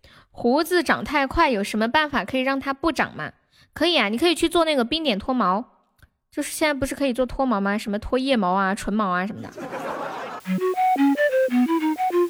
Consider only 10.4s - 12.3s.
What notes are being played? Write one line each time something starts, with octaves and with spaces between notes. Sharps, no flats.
F#3
F#4
F#5
C#4
D5
C5
B3
E4
D#4
F#5
F4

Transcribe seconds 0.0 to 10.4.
胡子长太快，有什么办法可以让它不长吗？可以啊，你可以去做那个冰点脱毛，就是现在不是可以做脱毛吗？什么脱腋毛啊、唇毛啊什么的，